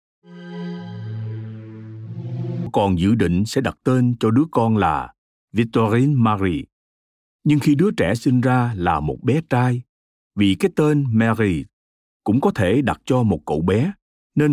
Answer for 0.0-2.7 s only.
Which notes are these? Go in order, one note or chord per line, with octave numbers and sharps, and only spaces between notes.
F3 G#4 B5 G6
A2
B2 E3 F3